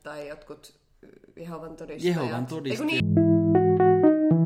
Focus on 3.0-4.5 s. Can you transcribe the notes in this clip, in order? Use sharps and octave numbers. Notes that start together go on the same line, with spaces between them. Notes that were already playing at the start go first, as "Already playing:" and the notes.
Already playing: G#2 E3 G#3
E4
F#4
F#4
D#4
E3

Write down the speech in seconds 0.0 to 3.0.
tai jotkut Jehovan todistajat. Jehovan todistajat, niin,